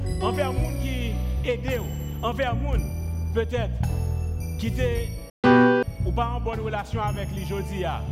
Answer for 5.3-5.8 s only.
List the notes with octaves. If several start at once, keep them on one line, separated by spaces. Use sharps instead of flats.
B2 G4 B4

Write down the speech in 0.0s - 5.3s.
envers gens qui aident, envers gens peut-être qui étaient